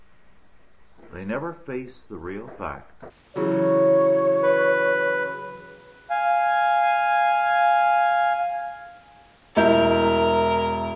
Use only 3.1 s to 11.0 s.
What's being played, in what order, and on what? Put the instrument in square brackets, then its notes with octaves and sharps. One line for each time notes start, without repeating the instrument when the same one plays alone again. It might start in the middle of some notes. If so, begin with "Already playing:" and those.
[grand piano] C#3 E3 F#3 [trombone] C#5
[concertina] B4
[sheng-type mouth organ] F5 G#5
[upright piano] E1 E4 G6 [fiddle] A#4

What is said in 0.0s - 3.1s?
they never face the real fact.